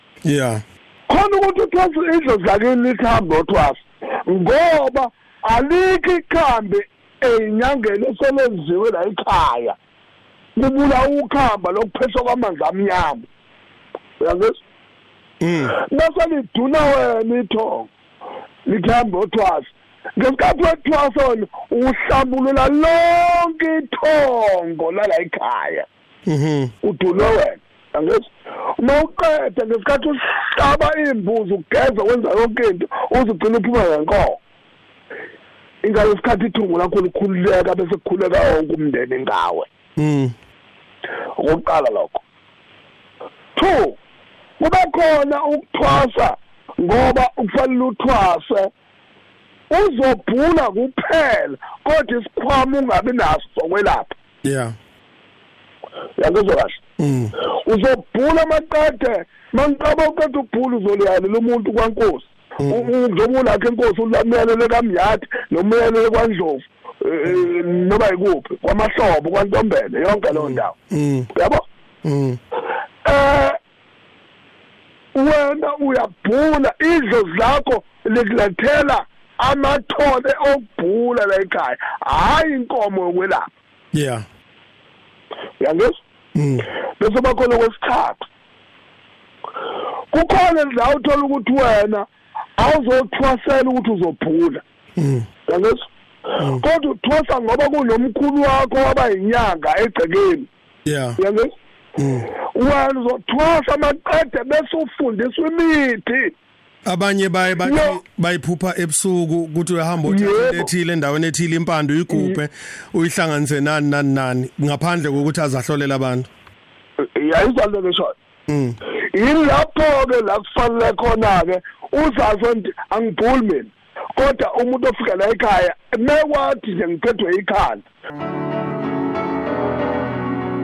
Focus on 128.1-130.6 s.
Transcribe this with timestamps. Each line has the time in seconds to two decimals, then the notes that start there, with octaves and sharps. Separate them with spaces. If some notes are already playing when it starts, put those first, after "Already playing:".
Already playing: D3
128.19 F#3 A3 E4
128.34 D3
128.51 F#3 A3 E4
128.66 C#3
128.82 F#3 C#4 E4 A4
128.98 C#3
129.14 F#3 C#4 E4 A4
129.29 E2
129.46 B2 G#3 B3 D4
129.61 E2
129.78 B2 G#3 B3 D4
129.93 B2
130.10 F#3 C#4
130.26 B2
130.41 F#3 C#4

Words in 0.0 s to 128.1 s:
Yeah. Khona ukuthi uthwasa idlo zakini likhambe othwasa ngoba alikho ikhambi eyinyangeni eselenziwe la ekhaya. Kubula ukhamba lokuphethwa kwamanzi amnyama. Uyangizwa mm. Bese liduna wena ithongo. Likhambe othwasa ngesikhathi wethwasa wena uhlambulula lonke ithongo lala ekhaya. Mhm. Udulwe wena. Angizwa uma uqeda ngesikhathi uhlaba imbuzi ugeza wenza yonke into uzigcina uphuma ngenkomo. Ingalesikhathi ithungu lakho likhululeka bese kukhuleka wonke umndeni ngawe? Mm okokuqala lokho. Two kuba khona ukuthwasa ngoba kufanele uthwase uzobhula kuphela kodwa isikhwama ungabi naso sokwelapha. Yeah. Yakuzwa kahle. Mm. Uzobhula maqede mangiqaba uqeda ukubhula uzoliyalela umuntu kwaNkosi. Njengoba ulakho enkosi ulamuyelele kamyati nomuyelele kwaNdlovu eh, noma yikuphi kwamahlobo kwantombele yonke leyo ndawo. Mm. Yabo mm. Eh wena uyabhula idlo zakho likulethela amathole okubhula la ekhaya. Hayi inkomo yokwelapha. Yeah. Uyangizwa? Mm. Bese bakhona kwesithathu kukhona la uthola ukuthi wena awuzothwasela ukuthi uzobhula mm. Uyangizwa? Kodwa uthwasa ngoba kunomkhulu wakho waba yinyanga egcekeni. Yeah. Uyangizwa? Mm. Wena uzothwasa maqede bese ufundiswa imithi. Abanye baye bayiphupha ebusuku ukuthi uyahamba into ethile endaweni ethile impando uyigubhe uyihlanganise nani nani nani ngaphandle kokuthi azahlolela abantu. Yayizwa le ngisho mm. Yilapho ke la kufanele khona ke uzazo angibhuli mina kodwa umuntu ofika la ekhaya mekwathi nje ngiphethwe ikhanda